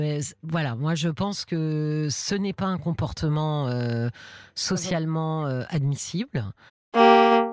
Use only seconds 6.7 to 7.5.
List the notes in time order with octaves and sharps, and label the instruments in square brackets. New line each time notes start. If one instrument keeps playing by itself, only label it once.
[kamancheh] A#3 G4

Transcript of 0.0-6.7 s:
Être, voilà, moi je pense que ce n'est pas un comportement euh, socialement euh, admissible.